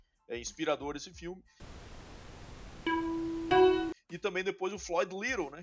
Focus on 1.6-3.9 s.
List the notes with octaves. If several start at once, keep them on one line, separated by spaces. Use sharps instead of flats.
E4
E4 F#4